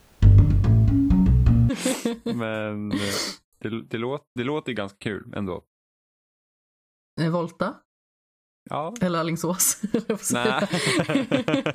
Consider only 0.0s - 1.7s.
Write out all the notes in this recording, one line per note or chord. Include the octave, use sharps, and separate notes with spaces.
G1
D3
G1
A1
C#4
F#3
B1
A#2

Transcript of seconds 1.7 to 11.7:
Men eh, det, det, låter, det låter ju ganska kul ändå. Eh, Volta? Ja, Eller Alingsås? nej.